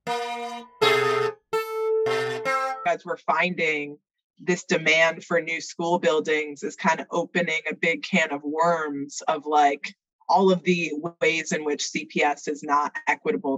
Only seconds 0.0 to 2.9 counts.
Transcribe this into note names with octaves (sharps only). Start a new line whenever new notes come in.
A#3
B2 G#4 A4
A4
B2
C4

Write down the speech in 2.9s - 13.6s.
as we're finding this demand for new school buildings is kind of opening a big can of worms of like all of the ways in which CPS is not equitable